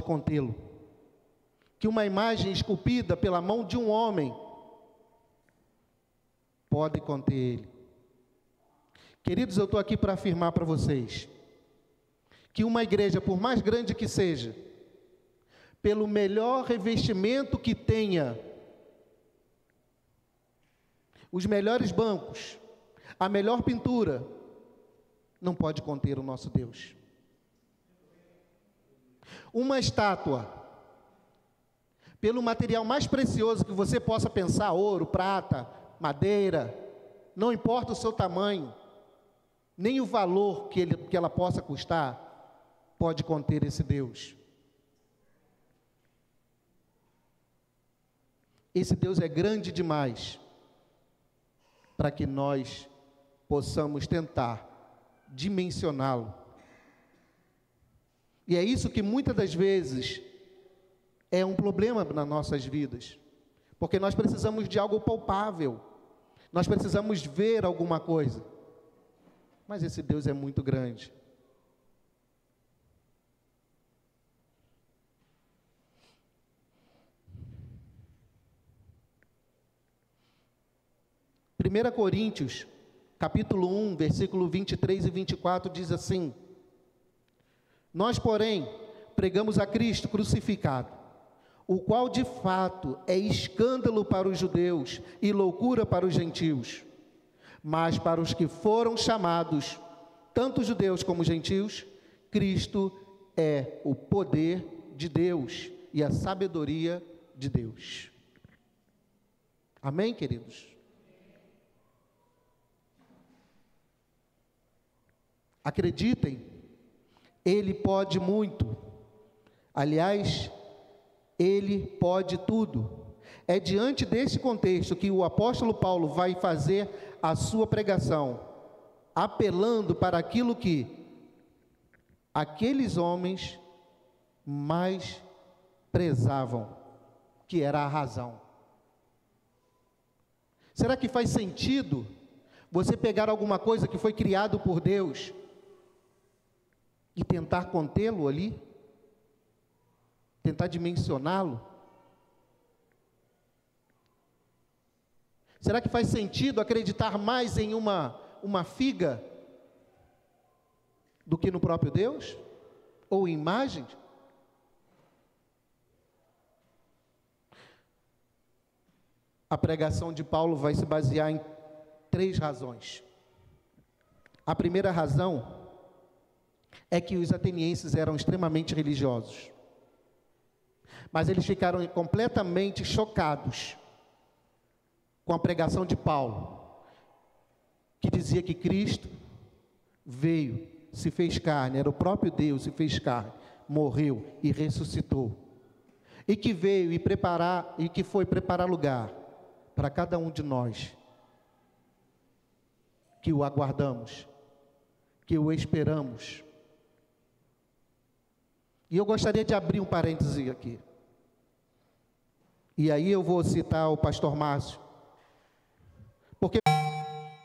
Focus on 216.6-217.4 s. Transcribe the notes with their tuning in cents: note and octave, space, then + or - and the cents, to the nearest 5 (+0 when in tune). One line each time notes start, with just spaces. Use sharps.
D#3 -40 G5 -30